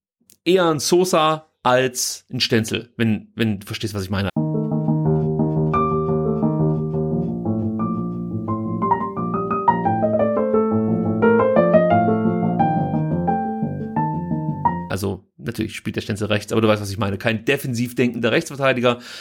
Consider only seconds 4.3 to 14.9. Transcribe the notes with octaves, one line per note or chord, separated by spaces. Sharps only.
D#3
A3
D#3
D#3
D#2
D#2
D#3
D#2
D#2 D6
D#2
D#2
A3
D#3
D#2
D#2
D#2
A#1
A#1
A2
A2
A#1 D6
A#1
A#1
A2
A2 C6
A#1
G3 C6
A#5
G3 C6
A#1 D6
G3 D#6
G3 D#6
A#1 A#5
A2 G5
A3 D#5
D#5
A3 D5
A3 C5
A3 A4
A2
A#1
A2
A3 A#4
A3 C5
F3 D5
F3 D#5
A2 F5
A3
F3
A#1
D#3 G5
G1
D#3
F2
A3 G5
A3
G1
A3
D#3 A5
F2
D#3
G1
F2 A#5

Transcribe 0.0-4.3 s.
eher ein Sosa als ein Stenzel, wenn, wenn du verstehst, was ich meine.